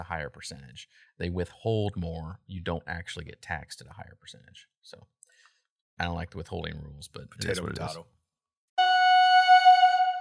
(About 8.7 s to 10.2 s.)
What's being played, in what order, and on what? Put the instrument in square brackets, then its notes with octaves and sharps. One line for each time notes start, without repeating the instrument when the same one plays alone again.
[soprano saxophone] F#5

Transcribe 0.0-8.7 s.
a higher percentage. They withhold more. You don't actually get taxed at a higher percentage. So I don't like the withholding rules, but Potato, what it is. potato.